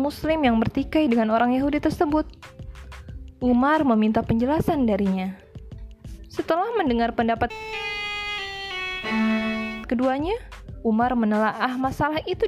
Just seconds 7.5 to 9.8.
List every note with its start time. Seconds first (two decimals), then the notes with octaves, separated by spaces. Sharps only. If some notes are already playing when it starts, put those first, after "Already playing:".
Already playing: A4
7.73 G#4
8.38 G4
8.70 F#4
9.03 A3 F#4